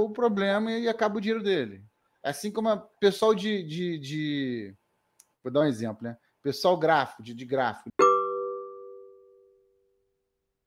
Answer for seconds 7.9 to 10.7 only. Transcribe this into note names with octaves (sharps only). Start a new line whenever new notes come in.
G4 B4 D6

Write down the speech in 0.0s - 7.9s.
o problema e acaba o dinheiro dele. Assim como o pessoal de, de, de, Vou dar um exemplo, né? Pessoal gráfico, de, de gráfico,